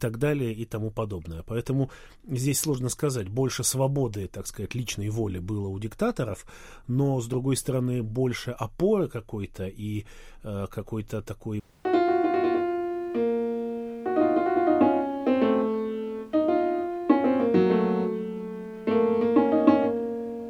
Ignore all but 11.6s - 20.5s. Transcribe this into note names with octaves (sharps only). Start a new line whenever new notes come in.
F#4
F4
F#4
F4
F#4
F4
F4
A#3
F#4
D#4
F4
F4
F#4
F4
D#4
C#4
C4
A3
D#4
F4
C#4
C4
A#3
F#3
A3
A3
A#3
A#3
C#4
D#4
C#4
A#3